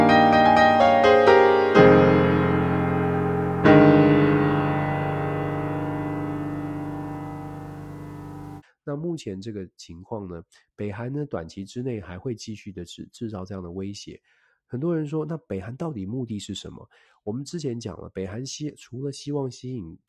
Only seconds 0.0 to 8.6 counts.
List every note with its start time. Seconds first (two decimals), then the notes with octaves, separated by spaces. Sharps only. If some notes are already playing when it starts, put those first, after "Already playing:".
Already playing: G2 D#3 G3 A#3 F5 G#5
0.09 D#5 G5
0.33 D#5 G5
0.45 G#5
0.57 D#5 G5
0.80 C#5 F5
1.04 G#4 C5
1.27 G4 A#4
1.75 F1 F2 D#3 G#3 G#4 C5
3.64 G1 G2 D#3 G#3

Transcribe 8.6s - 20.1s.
那目前这个情况呢，北韩呢短期之内还会继续的制制造这样的威胁。很多人说，那北韩到底目的是什么？我们之前讲了，北韩希除了希望吸引